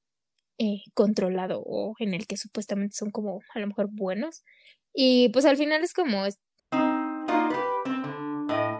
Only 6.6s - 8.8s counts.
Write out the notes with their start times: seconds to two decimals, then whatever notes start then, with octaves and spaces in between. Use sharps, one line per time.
6.72 C4 D#4
7.28 A#3 D#4 F4 F#4 D5
7.50 G4 B4
7.85 C4
8.04 D3
8.49 A2 D#5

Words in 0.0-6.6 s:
eh, controlado o en el que supuestamente son como a lo mejor buenos. Y pues al final es como, es-